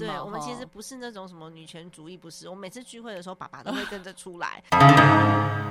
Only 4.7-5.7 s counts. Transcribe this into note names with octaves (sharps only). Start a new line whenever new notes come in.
F2
C#3
D3
G#2